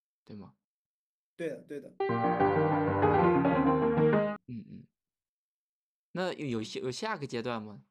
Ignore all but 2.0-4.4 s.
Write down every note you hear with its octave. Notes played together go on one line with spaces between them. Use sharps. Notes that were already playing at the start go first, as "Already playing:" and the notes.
Already playing: G4
A#2
A#1
G1 G4
D#3
G2
G1
D#2 G#4
F3 G4
F4
C#3
C#4
D#2 C4
D#3 C4
D#2 A#3
D#3 A#3
G#3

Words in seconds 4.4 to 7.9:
嗯嗯。那有有下有下个阶段吗？